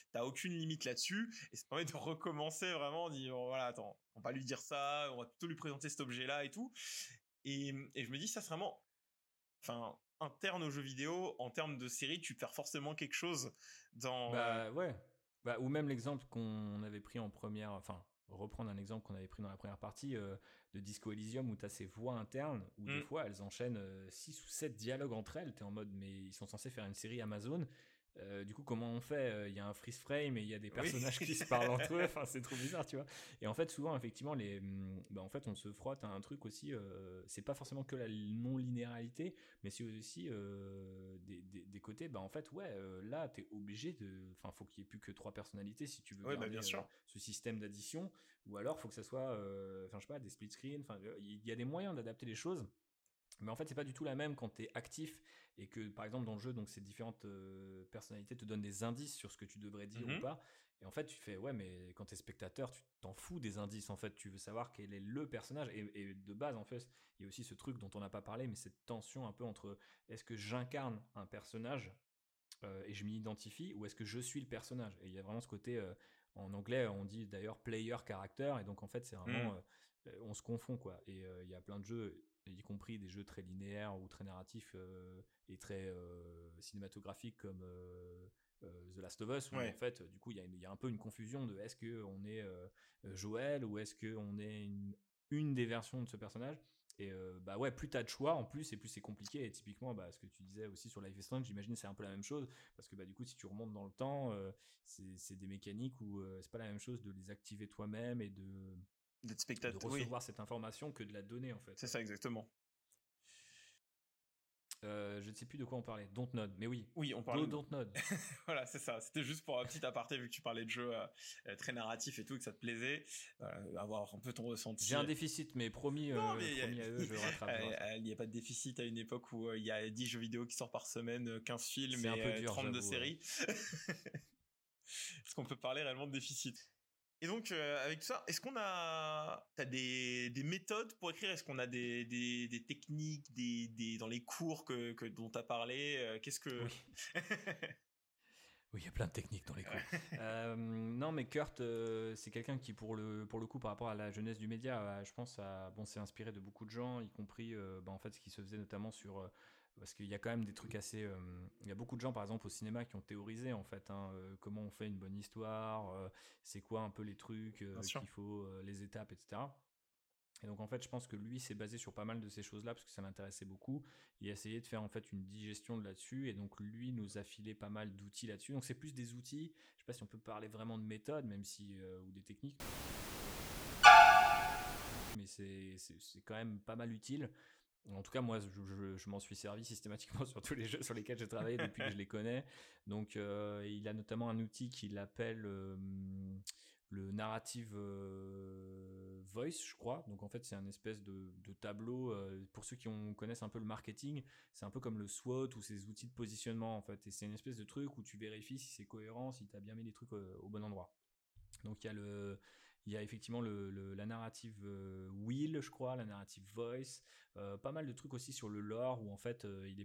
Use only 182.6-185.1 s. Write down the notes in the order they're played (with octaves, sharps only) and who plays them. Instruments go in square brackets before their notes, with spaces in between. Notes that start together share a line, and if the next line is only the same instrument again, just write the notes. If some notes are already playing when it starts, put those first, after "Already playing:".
[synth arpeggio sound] F5 F#5 G#5 A5 D6 F#6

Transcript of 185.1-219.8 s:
mais c'est c'est quand même pas mal utile. En tout cas, moi, je, m'en suis servi systématiquement sur tous les jeux sur lesquels j'ai travaillé depuis que je les connais. Donc, euh, il a notamment un outil qu'il appelle euh, le narrative euh, voice, je crois. Donc, en fait, c'est un espèce de, tableau. pour ceux qui connaissent un peu le marketing, c'est un peu comme le SWOT ou ces outils de positionnement, en fait. Et c'est une espèce de truc où tu vérifies si c'est cohérent, si tu as bien mis les trucs au bon endroit. Donc, il y a le il y a effectivement le, la narrative euh, Will, je crois, la narrative Voice, euh, pas mal de trucs aussi sur le lore où en fait euh, il est